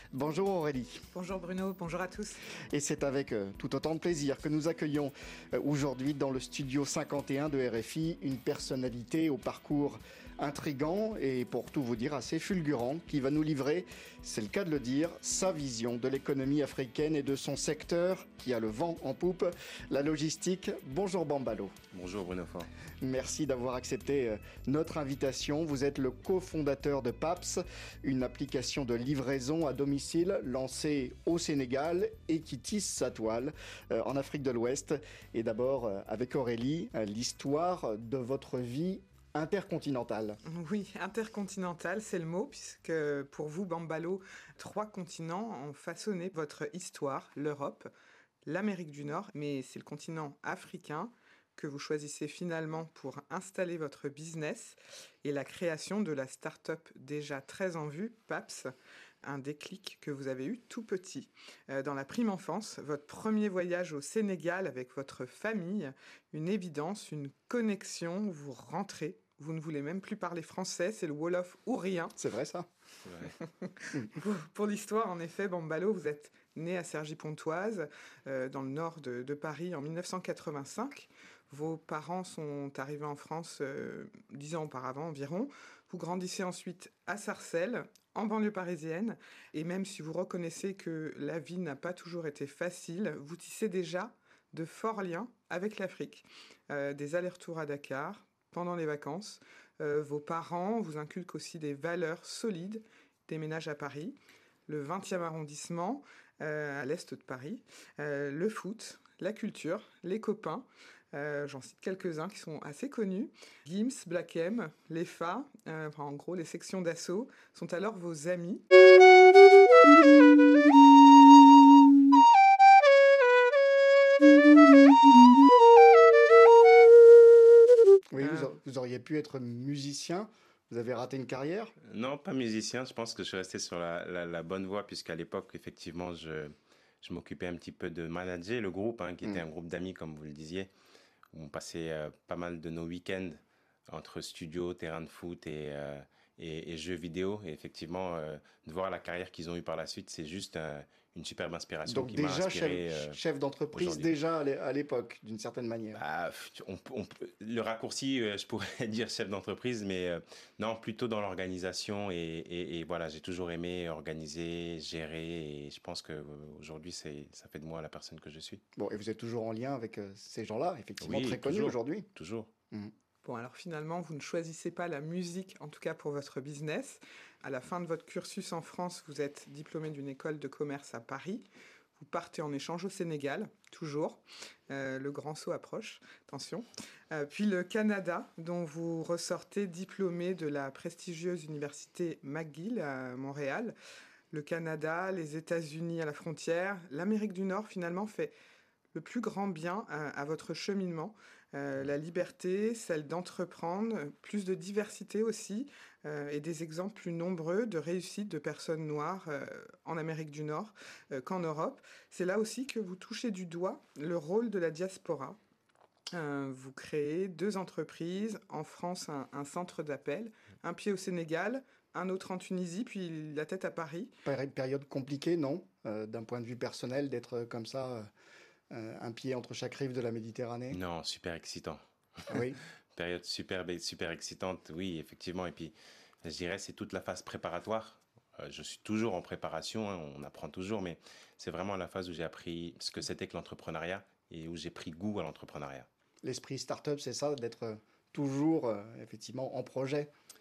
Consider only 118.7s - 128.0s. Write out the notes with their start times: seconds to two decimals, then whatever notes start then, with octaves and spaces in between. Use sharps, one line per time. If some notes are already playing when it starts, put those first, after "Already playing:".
Already playing: F#4 C#5
118.99 F#5
119.33 G4 F#5
119.51 G4
119.68 B4 E5 F#5
119.85 D4
119.96 E4
120.02 D4 C#5
120.20 B4
120.37 B4
120.54 D5
120.64 D4
120.71 C#4 A#5
122.12 B5
122.15 A#5
122.34 G5
122.58 G5
122.81 D5
122.86 C#5
123.16 C#5
123.21 B4
123.51 D5
123.55 C#5
124.20 D4 C#5
124.37 D5
124.43 D4
124.55 E5
124.67 C#4
124.72 C#5
124.90 A#5
125.03 C#4
125.13 B3
125.25 B5
125.33 C#4 A#5
125.42 B5
125.50 B4
125.59 A#4 A#5
125.76 G5
125.93 E5
126.11 D5
126.29 A#4 E5
126.45 A#5
126.63 F#5
127.67 B4
127.77 A#4
127.85 G4